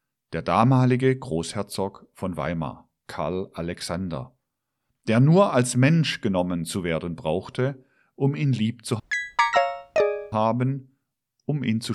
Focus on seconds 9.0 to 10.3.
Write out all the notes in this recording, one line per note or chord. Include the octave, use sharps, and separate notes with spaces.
G#6 B6
A#5 D6 G#6 B6 C#7
C#5 F5 A#5 E6 A#6
G#4 D5 D#5